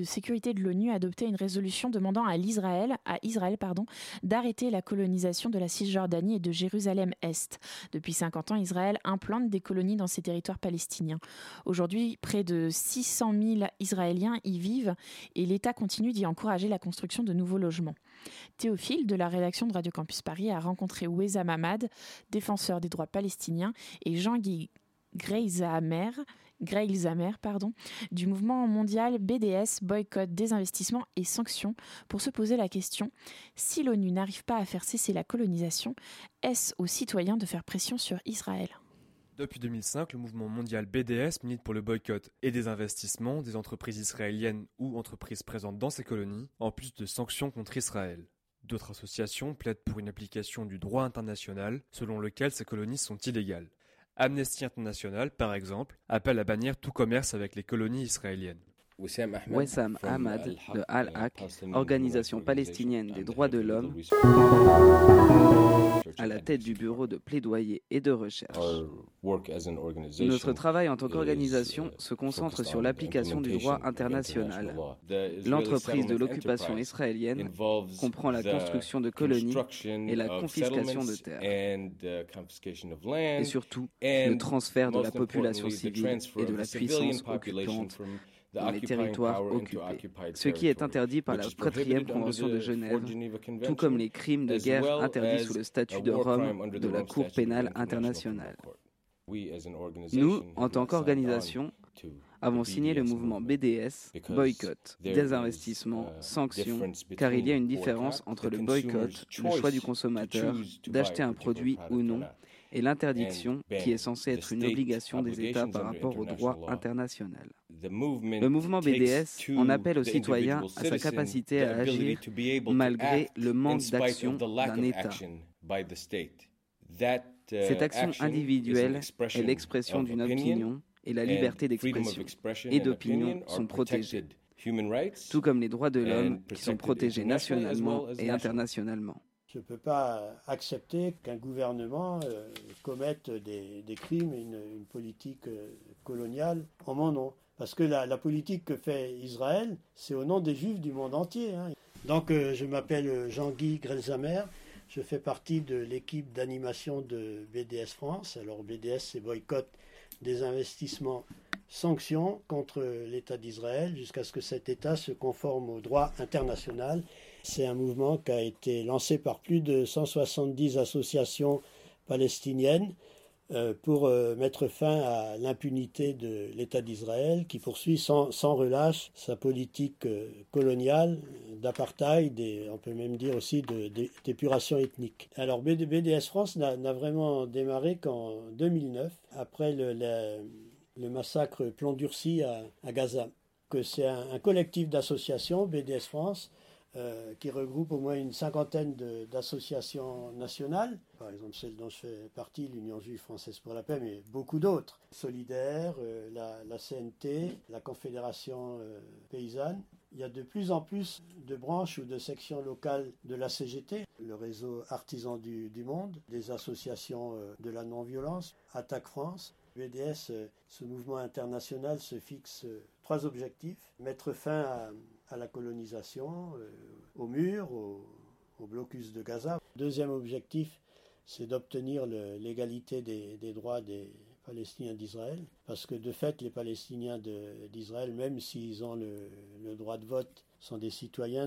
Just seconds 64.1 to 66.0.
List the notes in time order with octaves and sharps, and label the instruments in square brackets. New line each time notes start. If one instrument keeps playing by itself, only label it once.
[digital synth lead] G#4
[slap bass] B2 [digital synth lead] F#4
[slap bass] B2
A#2
E2
[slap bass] F#2 [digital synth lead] F#4
[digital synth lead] E4
[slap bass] B2 [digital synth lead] D#4
[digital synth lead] E4
[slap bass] A#2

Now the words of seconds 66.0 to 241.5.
à la tête du bureau de plaidoyer et de recherche. Notre travail en tant qu'organisation se concentre sur l'application du droit international. L'entreprise de l'occupation israélienne comprend la construction de colonies et la confiscation de terres. Et surtout, le transfert de la population civile et de la puissance occupante les territoires occupés, ce qui est interdit par la quatrième convention de Genève, tout comme les crimes de guerre interdits sous le statut de Rome de la Cour pénale internationale. Nous, en tant qu'organisation, avons signé le mouvement BDS, boycott, désinvestissement, uh, sanctions, car il y a une différence entre le boycott, le choix du consommateur d'acheter un produit ou non, et l'interdiction qui est censée être une obligation des États par rapport au droit international. Le mouvement BDS en appelle aux citoyens à sa capacité à agir malgré le manque d'action d'un État. Cette action individuelle est l'expression d'une opinion et la liberté d'expression et d'opinion sont protégées, tout comme les droits de l'homme qui sont protégés nationalement et internationalement. Je ne peux pas accepter qu'un gouvernement euh, commette des, crimes une, politique euh, coloniale en mon nom. Parce que la, politique que fait Israël, c'est au nom des Juifs du monde entier. Hein. Donc euh, je m'appelle Jean-Guy Grelzamer, je fais partie de l'équipe d'animation de BDS France. Alors BDS, c'est boycott des investissements sanctions contre l'État d'Israël jusqu'à ce que cet État se conforme au droit international. C'est un mouvement qui a été lancé par plus de 170 associations palestiniennes euh, pour euh, mettre fin à l'impunité de l'État d'Israël qui poursuit sans, relâche sa politique euh, coloniale d'apartheid on peut même dire aussi d'épuration ethnique. Alors BDS France n'a vraiment démarré qu'en 2009 après le, le massacre Plomb Durci à, Gaza. Que c'est un, collectif d'associations, BDS France, euh, qui regroupe au moins une cinquantaine d'associations nationales, par exemple celle dont je fais partie, l'Union juive française pour la paix, mais beaucoup d'autres. Solidaire, euh, la, CNT, la Confédération euh, paysanne. Il y a de plus en plus de branches ou de sections locales de la CGT, le réseau artisan du, du monde, des associations de la non-violence, Attaque France, BDS, euh, ce mouvement international se fixe euh, trois objectifs. Mettre fin à, la colonisation, euh, au mur, au, blocus de Gaza. Deuxième objectif, c'est d'obtenir l'égalité des, droits des Palestiniens d'Israël. Parce que de fait, les Palestiniens d'Israël, même s'ils ont le, droit de vote, sont des citoyens